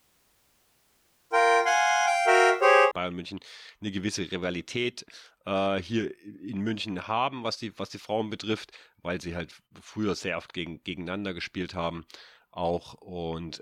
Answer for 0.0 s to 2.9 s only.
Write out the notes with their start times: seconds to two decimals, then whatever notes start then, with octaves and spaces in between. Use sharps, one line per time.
1.33 F4 A#4 G5
1.65 F5 F#5 G#5 C6
2.06 F5 G5 G6
2.27 F#4 A#4 E5 F5 G5 F6
2.61 G4 G#4 C5 C#5